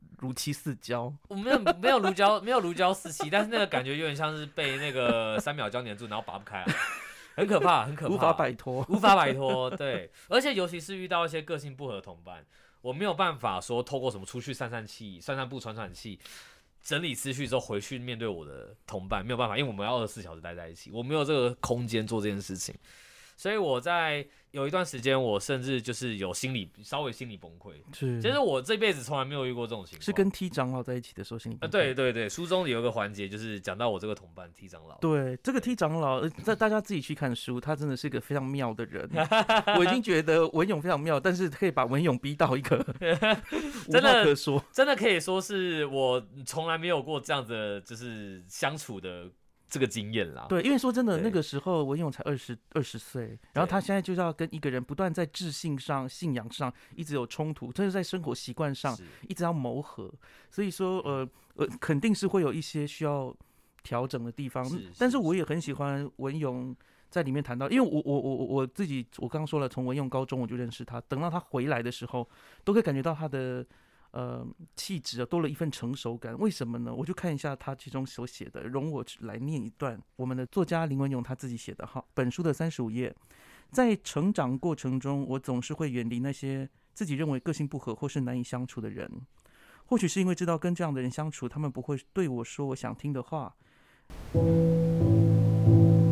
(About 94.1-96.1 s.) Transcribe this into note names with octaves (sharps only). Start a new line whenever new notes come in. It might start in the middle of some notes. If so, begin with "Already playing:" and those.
A1 A2 E3
A1 A2 E3
A1 A2 E3